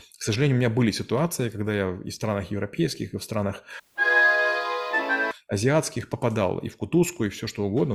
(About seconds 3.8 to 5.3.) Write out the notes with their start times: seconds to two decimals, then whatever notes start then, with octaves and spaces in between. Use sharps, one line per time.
3.98 F4 G#4 B4 D#5 G#5
4.93 A3 C#4 E4 A5
5.09 G5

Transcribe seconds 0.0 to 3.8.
К сожалению, у меня были ситуации, когда я и в странах европейских, и в странах